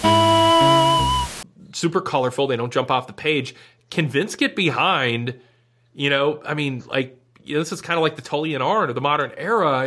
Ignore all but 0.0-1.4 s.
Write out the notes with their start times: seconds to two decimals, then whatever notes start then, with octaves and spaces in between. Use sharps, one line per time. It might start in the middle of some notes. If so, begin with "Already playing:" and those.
0.04 G#2 E4 B5
0.61 C#3
0.99 C2